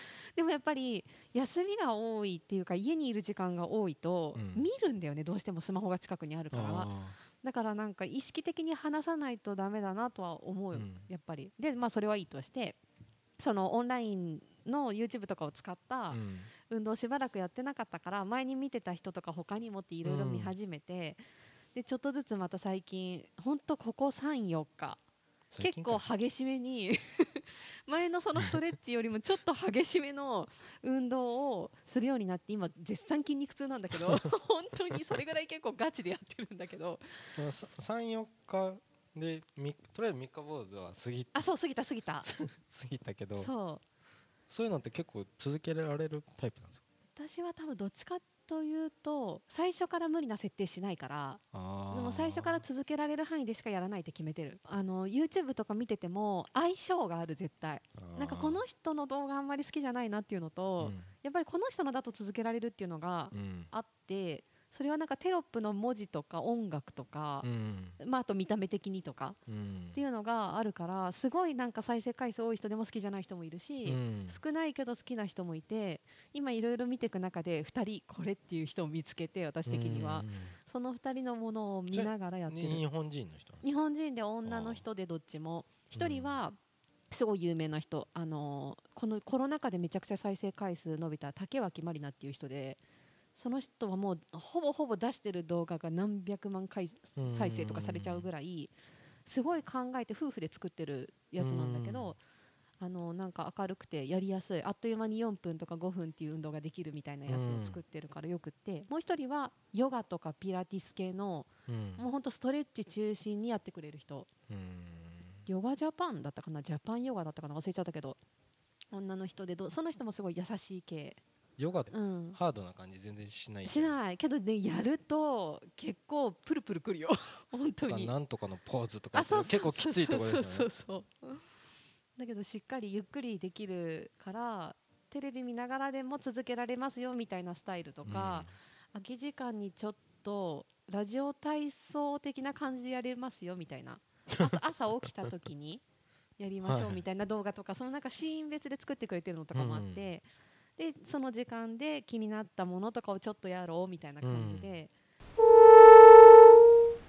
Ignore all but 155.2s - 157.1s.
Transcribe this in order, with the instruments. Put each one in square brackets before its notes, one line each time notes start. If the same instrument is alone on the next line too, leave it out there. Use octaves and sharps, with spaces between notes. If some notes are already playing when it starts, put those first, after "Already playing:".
[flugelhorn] A4 [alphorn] A#4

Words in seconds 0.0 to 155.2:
でもやっぱり休みが多いっていうか家にいる時間が多いと、うん。見るんだよねどうしてもスマホが近くにあるから。あだからなんか意識的に話さないとダメだなとは思うよ、うん。やっぱり。でまあそれはいいとして そのオンラインの YouTube とかを使った 運動しばらくやってなかったから前に見てた人とか他にもっていろいろ見始めて、でちょっとずつまた最近本当ここ34日 結構激しめに前のそのストレッチよりもちょっと激しめの運動をするようになって今絶賛筋肉痛なんだけど 本当にそれぐらい結構ガチでやってるんだけど。34日 でみとりあえず三日坊主は過ぎあそう過ぎた過ぎた。過ぎたけど。そうそういうのって結構続けられるタイプなんですか？私は多分どっちかっというと最初から無理な設定しないからでも最初から続けられる範囲でしかやらないって決めてる。あの YouTube とか見てても相性がある絶対。なんかこの人の動画あんまり好きじゃないなっていうのと、うん。やっぱりこの人のだと続けられるっていうのがうん。あってそれはなんかテロップの文字とか音楽とかう、ん。まあ、あと見た目的にとかうん。っていうのがあるからすごいなんか再生回数多い人でも好きじゃない人もいるし、うん。少ないけど好きな人もいて 今いろいろ見ていく中で2人これっていう人を見つけて私的には、うん。その2人のものを見ながらやってる。に日本人の人日本人で女の人でどっちも。1人は すごい有名な人、あのーこのコロナ禍でめちゃくちゃ再生回数伸びた竹脇まりなっていう人でその人はもうほぼほぼ出してる動画が何百万回うん再生とかされちゃうぐらいすごい考えて夫婦で作ってるやつなんだけど、あのなんか明るくてやりやすいあっという間に4分とか5分っていう運動ができるみたいなやつを作ってるからよくって、もう一人はヨガとかピラティス系のうん。もうほんとストレッチ中心にやってくれる人。うん。ヨガジャパンだったかな？ジャパンヨガだったかな？忘れちゃったけど。女の人でどその人もすごい優しい系、ヨガうん、ハードな感じ全然しない。しない。けどねやると結構プルプルくるよ。本当に。なんとかのポーズとか結構きついところですよねだけどしっかりゆっくりできるからテレビ見ながらでも続けられますよみたいなスタイルとか、空き時間にちょっとラジオ体操的な感じでやれますよみたいな。朝朝起きた時にやりましょうみたいな動画とか、そのなんかシーン別で作ってくれてるのとかもあって、でその時間で気になったものとかをちょっとやろうみたいな感じで